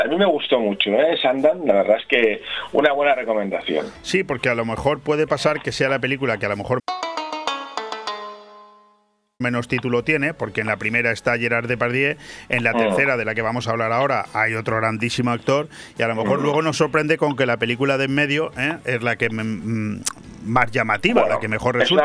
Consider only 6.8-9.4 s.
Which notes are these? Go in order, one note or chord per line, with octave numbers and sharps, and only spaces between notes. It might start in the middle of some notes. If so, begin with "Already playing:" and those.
F#4
E4
D#4
D#4
C#4
A3
A3
G#3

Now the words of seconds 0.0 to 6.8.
A mí me gustó mucho, ¿eh? Sandan, la verdad es que una buena recomendación. Sí, porque a lo mejor puede pasar que sea la película que a lo mejor